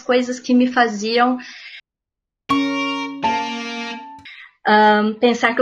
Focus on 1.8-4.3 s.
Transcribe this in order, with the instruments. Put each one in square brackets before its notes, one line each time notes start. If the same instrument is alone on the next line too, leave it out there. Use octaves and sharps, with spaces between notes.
[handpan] C#4 [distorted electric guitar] A#4 [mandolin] C#6
[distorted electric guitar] A#3 [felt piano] A5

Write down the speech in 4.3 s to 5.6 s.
um, pensar que